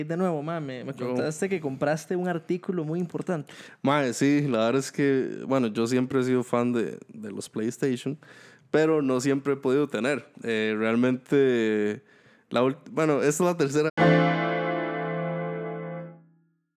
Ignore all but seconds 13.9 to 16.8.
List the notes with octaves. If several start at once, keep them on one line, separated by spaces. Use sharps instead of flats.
E3 A3 C4 D4 E4 F4